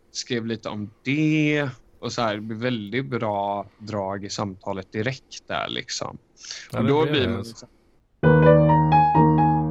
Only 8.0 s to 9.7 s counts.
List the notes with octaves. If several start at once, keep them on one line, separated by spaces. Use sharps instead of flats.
D#2 D#3 A#3 B4
B4
D5
A#5
G#5
D#2 D#3 A#3 A#5
G#5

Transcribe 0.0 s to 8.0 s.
skrev lite om det. Och så här, det blir väldigt bra drag i samtalet direkt där liksom. Ja, och då blir blir man liksom,